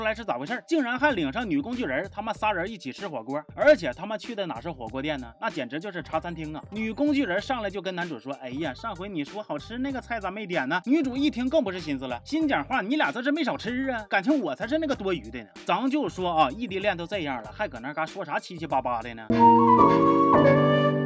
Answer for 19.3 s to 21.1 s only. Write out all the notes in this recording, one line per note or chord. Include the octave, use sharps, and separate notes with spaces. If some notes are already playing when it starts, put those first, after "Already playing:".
Already playing: A#2 A#3 E4 A#4
A#5
C#6
B5
E3 G3 C#4 E4 A#4 C#6 D6
C#6
D3 G3 B3 D4 D5
C#5
D5